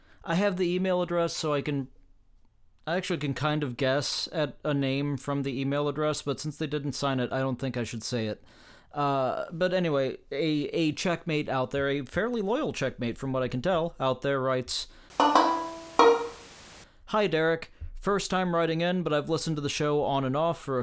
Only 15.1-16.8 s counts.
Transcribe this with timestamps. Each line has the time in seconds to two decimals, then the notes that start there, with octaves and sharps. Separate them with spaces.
15.20 D4
15.35 E4
15.99 A#4